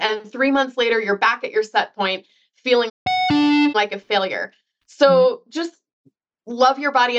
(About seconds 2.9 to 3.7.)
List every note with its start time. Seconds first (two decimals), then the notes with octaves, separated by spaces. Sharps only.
3.07 F#5
3.30 D4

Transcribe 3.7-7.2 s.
like a failure. So mm-hmm. just love your body